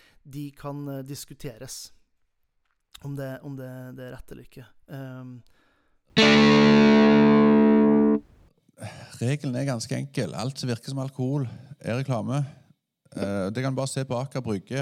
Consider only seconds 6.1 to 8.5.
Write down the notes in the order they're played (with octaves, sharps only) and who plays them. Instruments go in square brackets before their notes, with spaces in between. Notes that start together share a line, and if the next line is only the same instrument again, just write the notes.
[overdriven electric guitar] A3 D4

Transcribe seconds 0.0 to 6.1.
de kan eh, diskuteres. Om det, om det, det er rett eller ikke. Um,